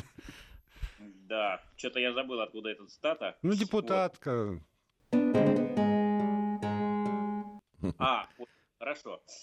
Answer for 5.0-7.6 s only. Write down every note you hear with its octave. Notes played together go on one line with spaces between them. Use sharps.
B3 D4
D3 G3 G#3 C4
C4
B3
G#2 G#3
G3
G#2 G#3
G3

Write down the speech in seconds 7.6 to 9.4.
А, вот, хорошо.